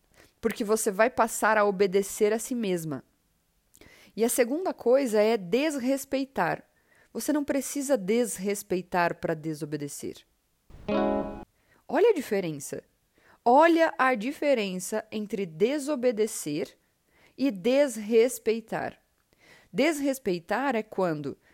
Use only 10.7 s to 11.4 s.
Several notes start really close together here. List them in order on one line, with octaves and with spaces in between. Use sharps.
G#3 C#4 E4 F#4